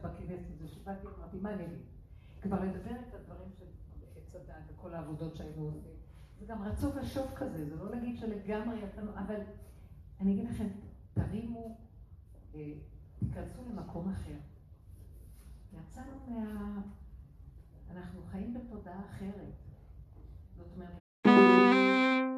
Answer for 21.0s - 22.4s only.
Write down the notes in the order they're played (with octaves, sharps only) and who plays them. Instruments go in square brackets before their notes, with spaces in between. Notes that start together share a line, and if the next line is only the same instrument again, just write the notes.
[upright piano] G#3 [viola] B3
[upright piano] G3
F#3
G3
[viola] C4